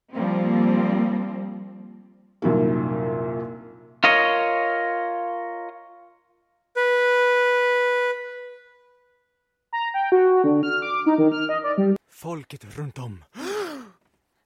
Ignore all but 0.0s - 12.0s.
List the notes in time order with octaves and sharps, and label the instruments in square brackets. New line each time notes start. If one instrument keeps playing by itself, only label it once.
[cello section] F3 G3 A#3 C4
[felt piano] C2 F#2 A#2 D#3 A#3
[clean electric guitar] F4 A#4 C#5 D#5
[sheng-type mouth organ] B4
[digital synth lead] A#5
G5
F#4
D3
F6
D6
D#4
D#3
F6
D#5
D5
G3